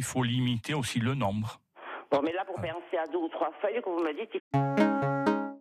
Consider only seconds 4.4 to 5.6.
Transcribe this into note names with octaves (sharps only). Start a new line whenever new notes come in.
C#3 C#4
G#3 D#4
C#3
G#3 D#4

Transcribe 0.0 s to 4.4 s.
Il faut limiter aussi le nombre. Bon, mais là, pour penser à deux ou trois feuilles, que vous me dites, il